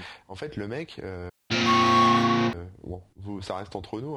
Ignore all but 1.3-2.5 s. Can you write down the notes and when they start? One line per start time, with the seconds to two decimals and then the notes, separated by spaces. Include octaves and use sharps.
1.51 A#2 C4
1.66 C#6